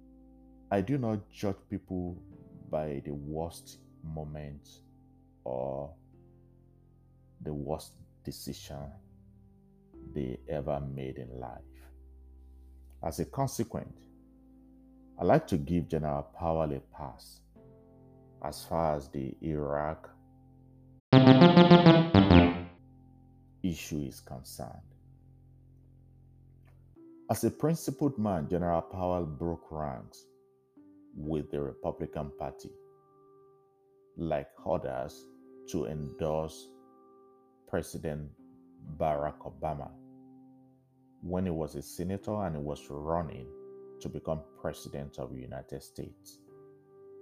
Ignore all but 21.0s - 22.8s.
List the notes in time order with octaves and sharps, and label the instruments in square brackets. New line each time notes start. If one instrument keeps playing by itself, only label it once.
[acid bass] C3
C3
F3
F3
F3
E3
G2
F2